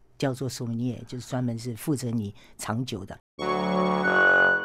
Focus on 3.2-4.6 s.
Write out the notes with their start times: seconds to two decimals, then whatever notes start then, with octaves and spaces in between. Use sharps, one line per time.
3.39 D2 F#3 C#6
4.05 F#1 F#6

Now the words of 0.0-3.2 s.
叫做索尼耶，就是专门是负责你长久的。